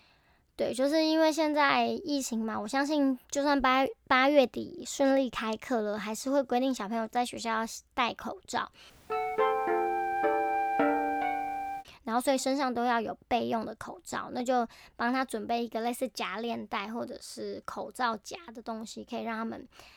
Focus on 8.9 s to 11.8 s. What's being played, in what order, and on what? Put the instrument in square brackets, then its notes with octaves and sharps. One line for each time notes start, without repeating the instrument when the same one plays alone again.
[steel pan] A4 E6 [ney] F#5
[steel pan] A4 C5 C6 [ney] G5
[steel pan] F4 A4
E4 A4 D5
D4 A#4 E5
F#5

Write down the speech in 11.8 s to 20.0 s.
然后所以身上都要有备用的口罩，那就帮他准备一个类似夹链袋或者是口罩夹的东西，可以让他们